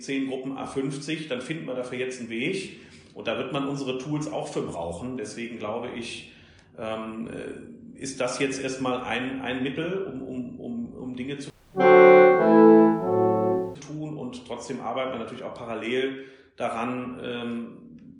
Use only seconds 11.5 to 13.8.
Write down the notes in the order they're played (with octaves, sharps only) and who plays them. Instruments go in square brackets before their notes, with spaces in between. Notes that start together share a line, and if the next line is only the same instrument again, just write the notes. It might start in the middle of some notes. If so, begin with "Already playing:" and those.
[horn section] D3 F#3 C4 F#4
E3 A3 E4 A4
A2 F#3 C4 F#4 A4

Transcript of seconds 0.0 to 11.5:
10 Gruppen A50, dann finden wir dafür jetzt einen Weg. Und da wird man unsere Tools auch für brauchen. Deswegen glaube ich, ähm, äh, ist das jetzt erstmal ein, ein Mittel, um, um, um, um Dinge zu